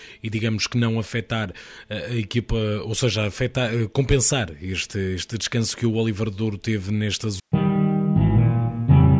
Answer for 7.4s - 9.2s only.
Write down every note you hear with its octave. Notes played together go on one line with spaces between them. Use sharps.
D#3 G3
G#1 E3
A#2
F2 C#3 E3 G3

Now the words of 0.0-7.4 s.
e digamos que não afetar a equipa, ou seja, afetar, compensar este, este descanso que o Oliver Douro teve nestas